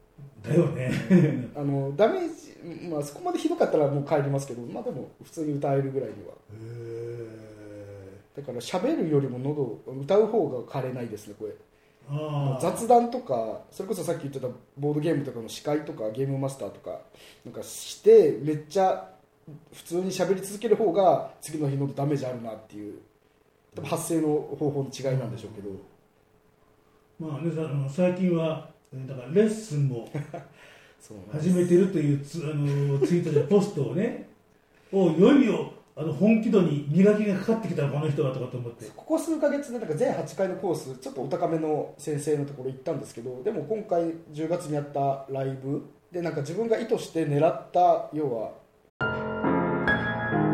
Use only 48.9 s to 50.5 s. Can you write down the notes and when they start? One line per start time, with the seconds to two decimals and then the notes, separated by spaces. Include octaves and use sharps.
49.01 F1 F6
49.44 F2 C#3 F3
49.87 A#1 G#6
50.32 D#3 G#3 F4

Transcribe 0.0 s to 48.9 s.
だよね。あのダメージ、まあ、そこまでひどかったらもう帰りますけど、まあ、でも普通に歌えるぐらいには。だから喋るよりも喉歌う方が枯れないですねこれ。雑談とかそれこそさっき言ってたボードゲームとかの司会とかゲームマスターとかなんかしてめっちゃ普通に喋り続ける方が次の日のダメージあるなっていう多分発声の方法の違いなんでしょうけど、まあねさあの最近はえーだからレッスンも始めてるというつあのツイートでポストをねおいよいよあの本気度に磨きがかかってきたこの人はとかと思って。ここ数ヶ月でなんか全8回のコースちょっとお高めの先生のところ行ったんですけどでも今回10月にやったライブでなんか自分が意図して狙った要は